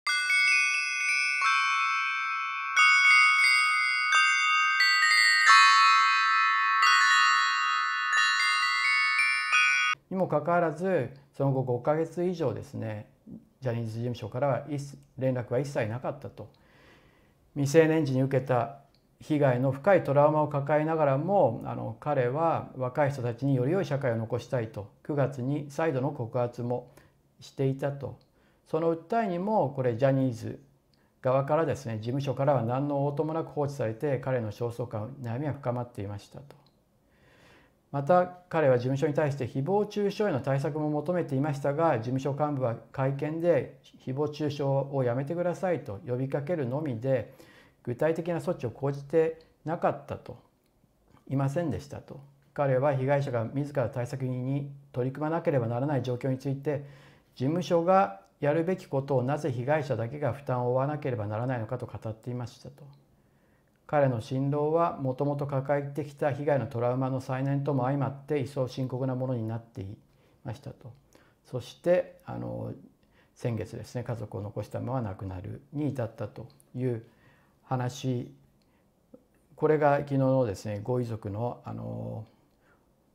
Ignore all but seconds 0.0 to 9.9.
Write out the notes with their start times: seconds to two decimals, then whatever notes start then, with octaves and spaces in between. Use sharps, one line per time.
0.07 D6 F#6 C7
0.30 C#7
0.48 E7
0.52 D#7
0.74 E7
1.01 C#7
1.09 D7
1.42 C#6 E6 G6
2.77 D#6 F#6 C#7
3.05 C#7
3.10 C7
3.39 C#7
3.44 C7
4.12 D#6 G6
4.80 B6
5.02 A#6
5.11 C7
5.18 B6
5.25 A#6
5.41 A#6
5.47 C#6 E6 G6 A6
6.82 D#6 F#6 B6
6.92 A#6
7.01 A6
7.11 A#6
8.13 A6
8.17 D#6 F#6 A#6
8.40 C7
8.62 B6
8.84 C#7
9.19 D7
9.52 D#6 F#6 D#7